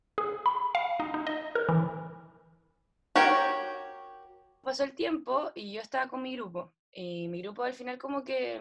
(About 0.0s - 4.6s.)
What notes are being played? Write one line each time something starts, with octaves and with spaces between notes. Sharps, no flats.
G#4
B5
F5
D#4
D#4
D#5
A#4
E3
F#4 G4 A#4 C#5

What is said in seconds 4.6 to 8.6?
pasó el tiempo y yo estaba con mi grupo. Y mi grupo al final como que